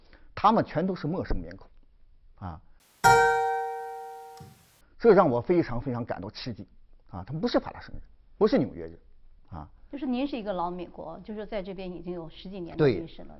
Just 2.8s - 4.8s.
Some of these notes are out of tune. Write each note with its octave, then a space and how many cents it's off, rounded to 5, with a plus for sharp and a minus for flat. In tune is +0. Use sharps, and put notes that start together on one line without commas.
A#4 +0 G5 -25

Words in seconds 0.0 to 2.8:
他们全都是陌生面孔啊，